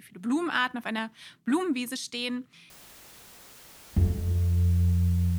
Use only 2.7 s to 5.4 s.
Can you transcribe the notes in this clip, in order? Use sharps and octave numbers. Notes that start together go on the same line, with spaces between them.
F2